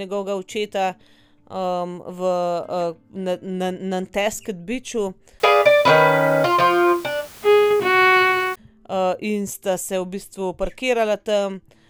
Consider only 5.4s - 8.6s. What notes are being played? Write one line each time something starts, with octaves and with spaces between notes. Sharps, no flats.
G#4 B4 D5 F5
D5
D#3 B3 C#4 B4
F4
F3 F4
D4
G#4
F#4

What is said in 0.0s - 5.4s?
njegovega očeta um, v uh, Nantasket Beachu